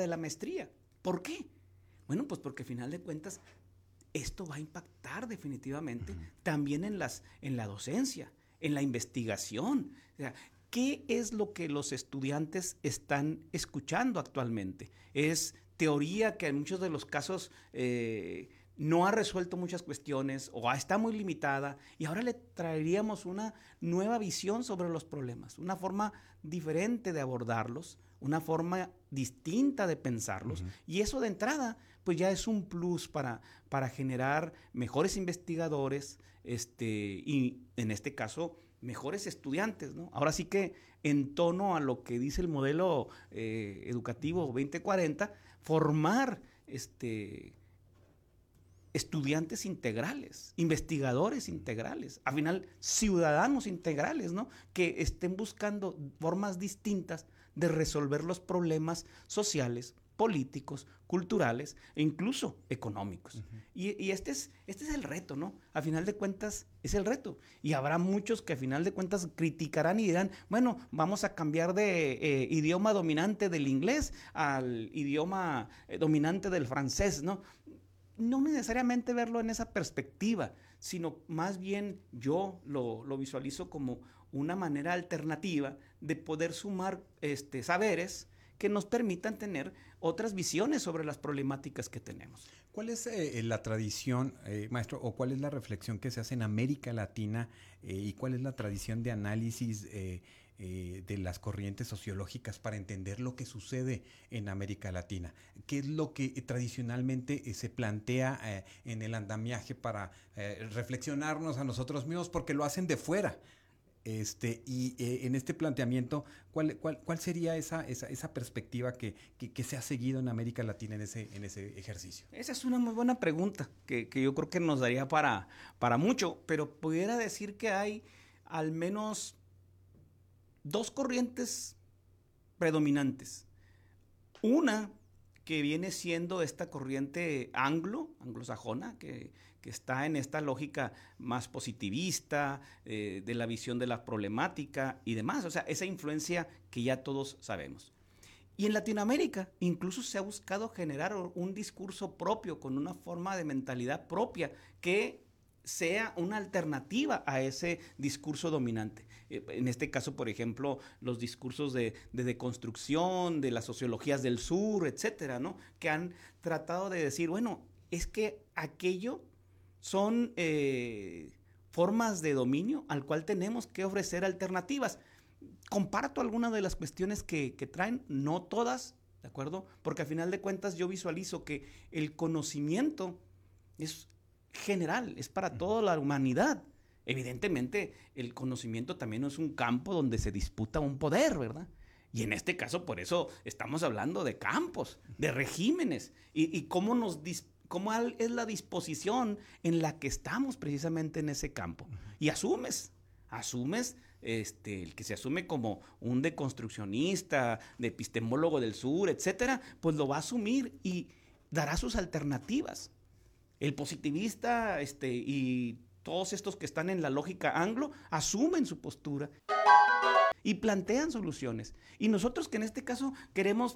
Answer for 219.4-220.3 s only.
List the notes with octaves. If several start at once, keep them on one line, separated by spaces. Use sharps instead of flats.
G#4 D#5 F#5
G#5 B5 C#6 G6
B4
G4 B4 C#5 E5
C#5 F#5 C#6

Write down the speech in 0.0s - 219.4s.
de la maestría. ¿Por qué? Bueno, pues porque a final de cuentas esto va a impactar definitivamente también en, las, en la docencia, en la investigación. ¿Qué es lo que los estudiantes están escuchando actualmente? Es teoría que en muchos de los casos eh, no ha resuelto muchas cuestiones o está muy limitada y ahora le traeríamos una nueva visión sobre los problemas, una forma diferente de abordarlos, una forma distinta de pensarlos. Y eso de entrada, pues ya es un plus para, para generar mejores investigadores este, y en este caso mejores estudiantes. ¿no? Ahora sí que en tono a lo que dice el modelo eh, educativo 2040, formar este, estudiantes integrales, investigadores integrales, al final ciudadanos integrales, ¿no? Que estén buscando formas distintas de resolver los problemas sociales políticos, culturales e incluso económicos. y, este, es, este es el reto, ¿no? A final de cuentas es el reto. Y habrá muchos que a final de cuentas criticarán y dirán, bueno, vamos a cambiar de eh, idioma dominante del inglés al idioma eh, dominante del francés, ¿no? No necesariamente verlo en esa perspectiva, sino más bien yo lo, lo visualizo como una manera alternativa de poder sumar este, saberes, que nos permitan tener otras visiones sobre las problemáticas que tenemos. ¿Cuál es eh, la tradición, eh, maestro, o cuál es la reflexión que se hace en América Latina eh, y cuál es la tradición de análisis de las corrientes sociológicas para entender lo que sucede en América Latina? ¿Qué es lo que tradicionalmente se plantea en el andamiaje para reflexionarnos a nosotros mismos porque lo hacen de fuera? Este, y eh, en este planteamiento, ¿cuál, cuál, cuál sería esa, esa, esa perspectiva que, que, se ha seguido en América Latina en ese, en ese ejercicio? Esa es una muy buena pregunta, que, que yo creo que nos daría para, para mucho, pero pudiera decir que hay al menos dos corrientes predominantes. Una que viene siendo esta corriente anglo, anglosajona, que, que está en esta lógica más positivista, eh, de la visión de la problemática y demás. O sea, esa influencia que ya todos sabemos. Y en Latinoamérica incluso se ha buscado generar un discurso propio, con una forma de mentalidad propia, que sea una alternativa a ese discurso dominante. Eh, en este caso, por ejemplo, los discursos de, deconstrucción, de las sociologías del sur, etcétera, ¿no? Que han tratado de decir, bueno, es que aquello son eh, formas de dominio al cual tenemos que ofrecer alternativas. Comparto algunas de las cuestiones que, que traen, no todas, ¿de acuerdo? Porque a final de cuentas yo visualizo que el conocimiento es general, es para toda la humanidad. Evidentemente, el conocimiento también es un campo donde se disputa un poder, ¿verdad? Y en este caso, por eso estamos hablando de campos, de regímenes, y, cómo, nos cómo es la disposición en la que estamos precisamente en ese campo. Y asumes, asumes, este, el que se asume como un deconstruccionista, de epistemólogo del sur, etcétera, pues lo va a asumir y dará sus alternativas. El positivista este, y todos estos que están en la lógica anglo asumen su postura